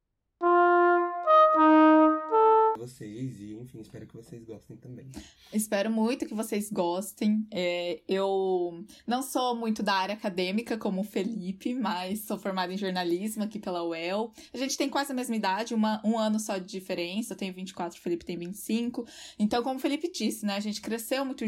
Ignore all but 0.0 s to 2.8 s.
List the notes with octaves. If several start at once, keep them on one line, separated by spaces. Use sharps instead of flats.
F4
D#5
D#4
A4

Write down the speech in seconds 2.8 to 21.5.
vocês e, enfim, espero que vocês gostem também. Espero muito que vocês gostem. É, eu não sou muito da área acadêmica como o Felipe, mas sou formada em jornalismo aqui pela UEL. A gente tem quase a mesma idade, uma, um ano só de diferença. Eu tenho 24, o Felipe tem 25. Então, como o Felipe disse, né, a gente cresceu muito